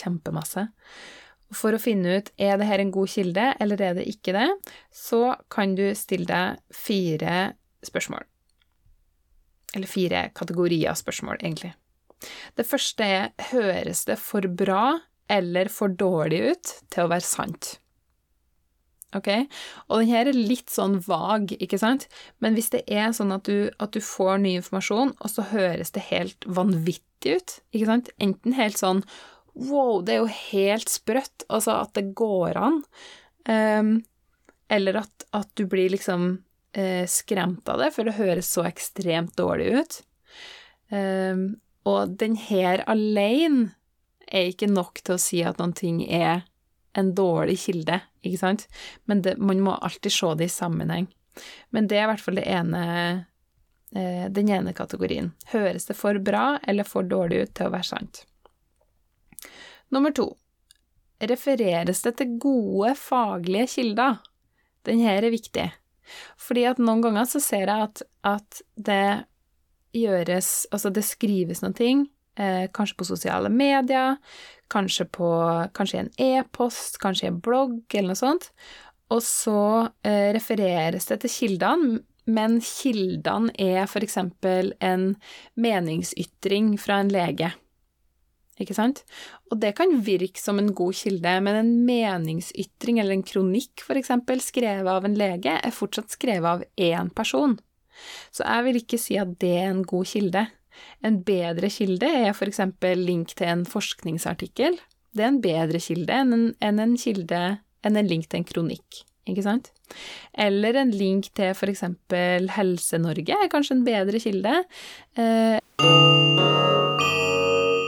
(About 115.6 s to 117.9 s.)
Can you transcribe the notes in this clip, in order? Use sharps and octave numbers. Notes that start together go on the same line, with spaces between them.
D3 E3 D#6 F7
G#2 C#3 F#3 A#3
F#2 D6 D#7 G7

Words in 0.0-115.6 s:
kjempemasse. For å finne ut er det her en god kilde, eller er det ikke det, så kan du stille deg fire spørsmål. Eller fire kategorier spørsmål, egentlig. Det første er høres det for bra eller for dårlig ut til å være sant? Ok? Og den her er litt sånn vag, ikke sant? Men hvis det er sånn at du, at du får ny informasjon, og så høres det helt vanvittig ut, ikke sant? Enten helt sånn Wow, det er jo helt sprøtt. Altså at det går an. Um, eller at, at, du blir liksom uh, skremt av det, for det høres så ekstremt dårlig ut. Um, og den her alene er ikke nok til å si at noen ting er en dårlig kilde, ikke sant? Men det, man må alltid se det i sammenheng. Men det er i hvert fall ene, eh, den ene kategorien. Høres det for bra eller for dårlig ut til å være sant? Nummer to. Refereres det til gode faglige kilder? Den her er viktig. Fordi at noen ganger så ser jeg at, at det gjøres Altså det skrives noen ting, eh, kanskje på sosiale medier, kanskje på Kanskje i en e-post, kanskje i en blogg, eller noe sånt. Og så eh, refereres det til kildene, men kildene er f.eks. en meningsytring fra en lege. Ikke sant? Og det kan virke som en god kilde, men en meningsytring eller en kronikk f.eks. skrevet av en lege er fortsatt skrevet av én person. Så jeg vil ikke si at det er en god kilde. En bedre kilde er f.eks. link til en forskningsartikkel. Det er en bedre kilde enn en, enn en kilde enn en link til en kronikk, ikke sant? Eller en link til f.eks. Helse-Norge er kanskje en bedre kilde eh,